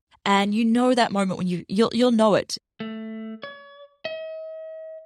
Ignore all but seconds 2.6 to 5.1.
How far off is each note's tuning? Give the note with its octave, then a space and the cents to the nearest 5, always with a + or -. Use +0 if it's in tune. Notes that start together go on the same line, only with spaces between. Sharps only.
A3 +5
C#5 +35
D#5 +45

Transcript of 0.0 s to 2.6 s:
And you know that moment when you, you'll, you'll know it.